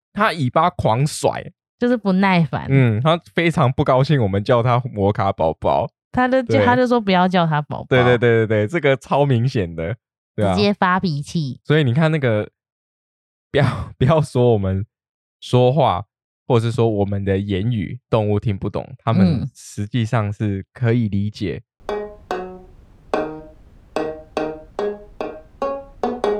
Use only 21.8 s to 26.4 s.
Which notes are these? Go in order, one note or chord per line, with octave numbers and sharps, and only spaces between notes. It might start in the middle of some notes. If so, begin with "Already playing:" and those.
G#3
F#3
D#3
D#3
D#3
G#3
D#3
C#4
B3
G#3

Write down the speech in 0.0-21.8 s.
他尾巴狂甩，就是不耐烦，嗯，他非常不高兴，我们叫他摩卡宝宝。他就他就说不要叫他宝宝，对对对对对，这个超明显的，对啊直。接发脾气。所以你看那个，不要不要说我们说话，或者是说我们的言语动物听不懂，他们嗯实际上是可以理解